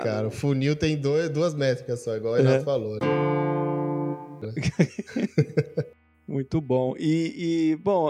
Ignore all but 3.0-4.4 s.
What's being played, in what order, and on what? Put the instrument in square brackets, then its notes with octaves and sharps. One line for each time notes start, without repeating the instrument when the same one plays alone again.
[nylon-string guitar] D3 F3